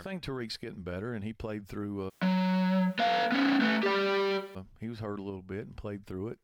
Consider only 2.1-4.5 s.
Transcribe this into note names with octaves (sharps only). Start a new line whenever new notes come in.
F#3
B3 F5
B3 C#4
A3 B4
G4 D5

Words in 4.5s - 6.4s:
Uh, he was hurt a little bit and played through it.